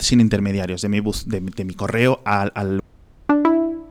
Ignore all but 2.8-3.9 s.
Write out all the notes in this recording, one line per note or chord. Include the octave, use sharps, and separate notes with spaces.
D4
E4